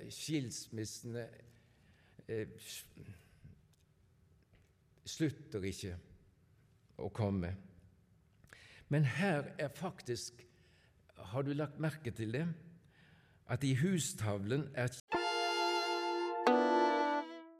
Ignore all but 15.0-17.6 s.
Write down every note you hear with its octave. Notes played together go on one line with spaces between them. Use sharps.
F4 G#4 A#4 F5 A5
B3 D4 E4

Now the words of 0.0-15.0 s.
skilsmissene eh, slutter ikke å komme. Men her er faktisk Har du lagt merke til det? At i hustavlen er